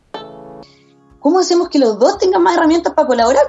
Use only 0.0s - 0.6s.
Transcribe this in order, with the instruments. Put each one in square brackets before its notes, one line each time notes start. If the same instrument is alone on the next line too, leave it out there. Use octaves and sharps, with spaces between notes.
[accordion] C#3 E3 A3 [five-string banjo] A4